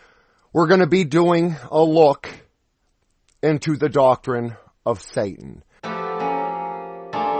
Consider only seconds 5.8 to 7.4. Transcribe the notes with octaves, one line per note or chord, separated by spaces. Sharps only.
F3 A3 F#4 G4 A4 B4
A#3 C#4
A3 A#3 D4 F4 G#4 A4